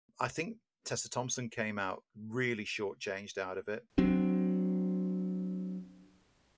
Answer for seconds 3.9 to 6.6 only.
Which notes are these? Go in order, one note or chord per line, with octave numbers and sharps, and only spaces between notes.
F#3 C4 D4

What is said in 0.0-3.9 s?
I think Tessa Thompson came out really shortchanged out of it.